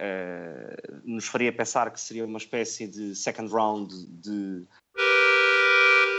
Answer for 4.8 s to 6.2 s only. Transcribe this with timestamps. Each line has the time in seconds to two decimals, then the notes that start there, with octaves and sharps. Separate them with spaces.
4.97 G4 A#4 B4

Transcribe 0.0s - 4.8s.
nos faria pensar que seria uma espécie de second round de,